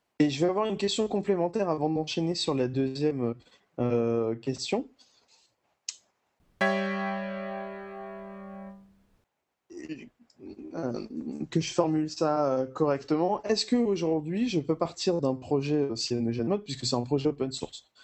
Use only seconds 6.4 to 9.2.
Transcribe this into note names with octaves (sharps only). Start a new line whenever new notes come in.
G3 C#5 E5 G5 G#6 B6